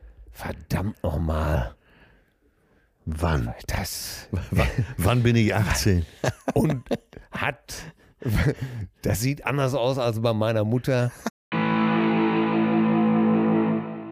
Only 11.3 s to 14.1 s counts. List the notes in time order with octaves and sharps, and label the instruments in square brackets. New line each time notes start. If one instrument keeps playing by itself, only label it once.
[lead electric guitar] A2 E3